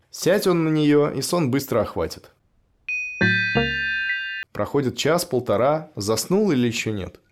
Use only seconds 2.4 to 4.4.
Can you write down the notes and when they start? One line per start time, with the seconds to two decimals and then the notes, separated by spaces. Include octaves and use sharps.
2.89 D#7
3.21 A2 F#3 G6 A6 B6
3.55 C#2 A#3 F7
4.09 B6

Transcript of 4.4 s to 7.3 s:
Проходит час-полтора, заснул или еще нет.